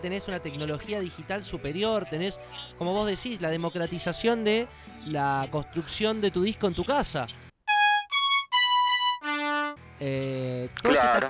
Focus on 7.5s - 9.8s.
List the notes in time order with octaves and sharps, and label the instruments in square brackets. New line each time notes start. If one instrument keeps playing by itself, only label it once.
[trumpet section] G#5
C#6
B5
B5
D4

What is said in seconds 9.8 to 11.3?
Eh, todas Claro. estas